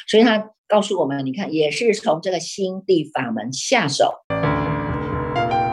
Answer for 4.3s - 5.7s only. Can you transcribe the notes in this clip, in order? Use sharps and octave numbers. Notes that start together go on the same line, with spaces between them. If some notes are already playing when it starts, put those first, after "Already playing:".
Already playing: A1 D5
D2
D2
F1
F1
A#2 F5
G5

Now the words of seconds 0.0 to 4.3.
所以他告诉我们，你看，也是从这个心地法门下手，